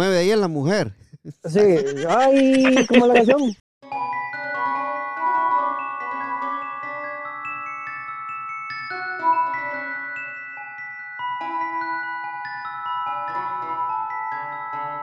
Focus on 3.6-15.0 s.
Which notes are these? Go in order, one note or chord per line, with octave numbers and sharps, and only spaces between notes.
C#4
B3 G#5
B6
D4 F#6
C#4
B3 C#6
C#4
D4 G#5
B6
E4 F#6
F#4
E4
C#6
D4
C#4 D6
E7
B3 B6
C#4
B3 G#6
C#4 D6
E7
D4 B6
G#6
E6
E7
C#7
A6
E6
E7
C#7
A6
F#4 F#6
F#6
E4
E7
C#4
D4 B6
C#4 F#6
F#6
E7
B6
G#5
B6
F#6
B5
E4 G#5
B6
F#6
B5
G#5
A6
E6
B5
D4 G#5
E3 A6
F#3
E6
E3
B5
A5
B6
D3 G#6
E6
D3 A5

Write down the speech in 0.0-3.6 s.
mueve ahí es la mujer. Sí, ay, como la canción,